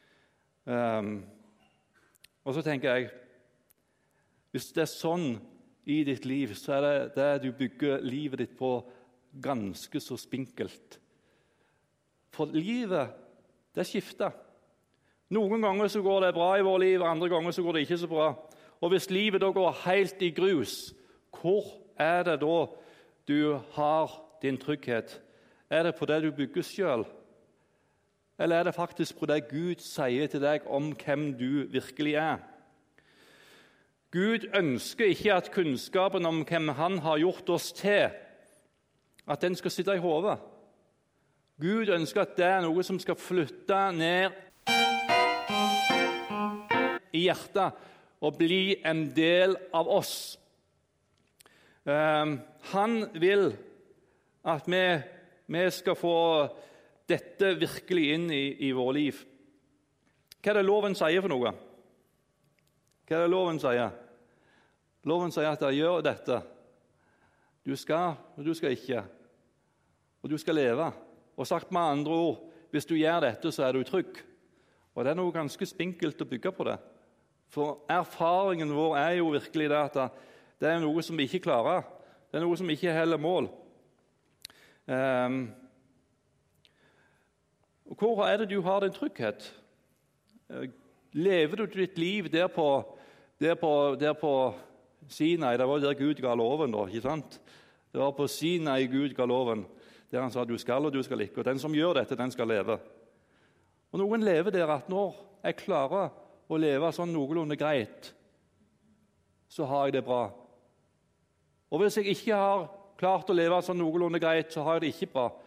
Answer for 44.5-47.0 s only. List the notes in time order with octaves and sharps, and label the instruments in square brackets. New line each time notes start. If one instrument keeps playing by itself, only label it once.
[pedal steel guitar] A#3 [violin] G5
[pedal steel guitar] D#4 F#4 B4 [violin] F5
[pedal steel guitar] G#3 [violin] G5
[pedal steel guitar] C4 F4 A#4
G#3
C4 F4 A#4